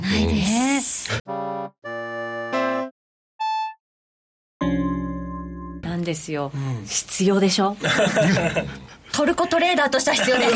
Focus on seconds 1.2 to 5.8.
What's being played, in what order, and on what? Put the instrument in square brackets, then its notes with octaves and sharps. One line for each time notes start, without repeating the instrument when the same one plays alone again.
[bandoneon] C#3 G3
A#2 D5
[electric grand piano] C4 C5 E5
[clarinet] A5
[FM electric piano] C2 F3 C#4 D4 C6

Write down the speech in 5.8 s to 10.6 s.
なんですよ。必要でしょ？トルコトレーダーとしては必要です。